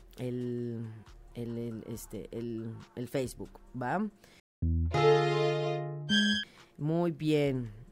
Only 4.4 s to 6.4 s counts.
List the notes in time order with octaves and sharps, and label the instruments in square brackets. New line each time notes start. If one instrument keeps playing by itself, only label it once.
[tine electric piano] E2
[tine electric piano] D3 [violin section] F4 D#5 [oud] G#4 A4
[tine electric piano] G#3 [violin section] G6 G#6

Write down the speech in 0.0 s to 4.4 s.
el, el, este, el, Facebook, ¿va?